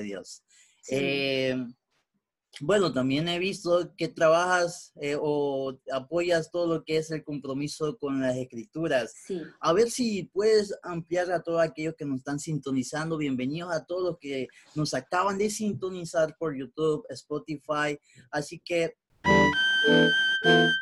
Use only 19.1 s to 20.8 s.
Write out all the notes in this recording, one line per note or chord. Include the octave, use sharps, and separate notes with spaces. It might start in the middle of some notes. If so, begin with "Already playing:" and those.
E2 D3 G3 D4 G4 B5
G6
E3 B3 D4 A4
E3 B3 F4 A4 G6